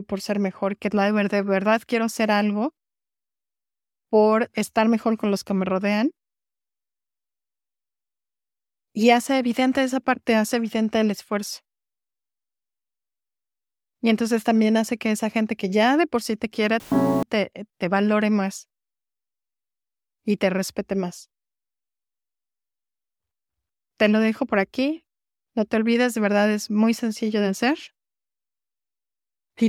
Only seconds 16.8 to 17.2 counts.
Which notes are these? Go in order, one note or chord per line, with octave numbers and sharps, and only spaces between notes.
C3 F#3 A3 C#4 E4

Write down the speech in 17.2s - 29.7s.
te, te valore más y te respete más. Te lo dejo por aquí. No te olvides, de verdad es muy sencillo de hacer. Si